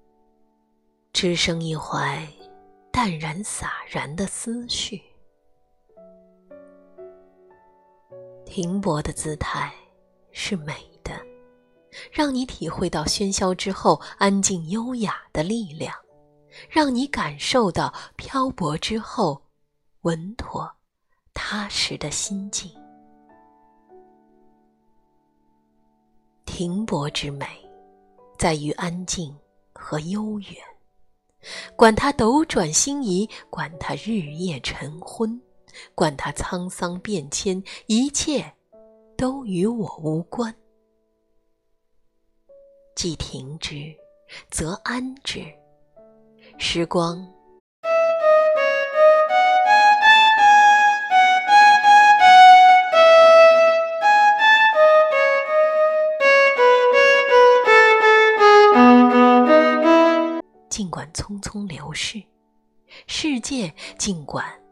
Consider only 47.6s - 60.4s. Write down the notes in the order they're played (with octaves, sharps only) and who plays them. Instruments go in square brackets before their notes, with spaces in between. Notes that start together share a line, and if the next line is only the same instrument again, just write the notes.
[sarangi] E5
D#5
C#5
D#5
F#5
G#5
A5
G#5
F#5
G#5
G#5
F#5
E5
G#5
A5
D#5
C#5
D#5
C#5
B4
C#5
B4
A4
A4
G#4
B3
B3
D#4
E4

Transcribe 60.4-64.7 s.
尽管匆匆流逝。世界尽管